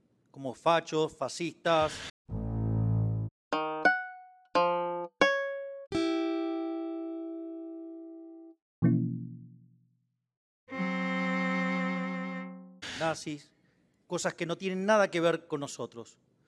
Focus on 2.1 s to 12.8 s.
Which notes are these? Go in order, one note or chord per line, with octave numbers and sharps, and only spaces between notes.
A1
D#3
F#5
F3
C#5
E4 G4
B2 E3 F3 A#3 C#4 E4
F#3 C4